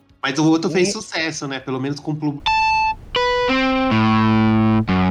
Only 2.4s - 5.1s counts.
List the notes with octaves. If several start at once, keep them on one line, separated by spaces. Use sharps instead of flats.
A5
B4
C4
A2
F#2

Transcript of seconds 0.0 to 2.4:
Mas o outro fez E- sucesso, né? Pelo menos com,